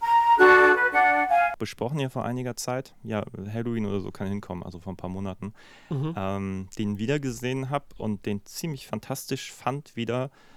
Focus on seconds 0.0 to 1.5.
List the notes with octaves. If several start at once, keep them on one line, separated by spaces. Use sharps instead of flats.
A#5
D4 F#4 A4 F#6
B4
D4 F#5
F5 G#5